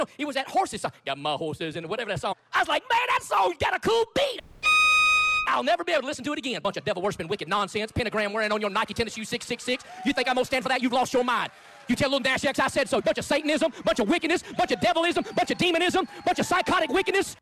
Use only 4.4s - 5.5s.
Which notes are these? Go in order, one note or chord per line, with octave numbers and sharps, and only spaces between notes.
D#6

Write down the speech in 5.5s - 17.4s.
I'll never be able to listen to it again." Bunch of devil worshiping, wicked nonsense. Pentagram wearing on your Nike tennis shoe six six six. You think I'm gonna stand for that? You've lost your mind. You tell little Dash X I said so. Bunch of Satanism, bunch of wickedness, bunch of devilism, bunch of demonism, bunch of psychotic wickedness.